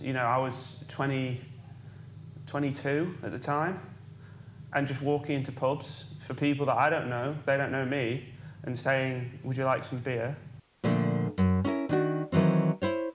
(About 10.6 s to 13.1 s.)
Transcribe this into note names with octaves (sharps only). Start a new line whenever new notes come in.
A#2 D3 F3 A3
F#2
C#4 E4 A#4
D#3 D4 F#4
D#3 E3 F#3 C4
E4 C5 C#5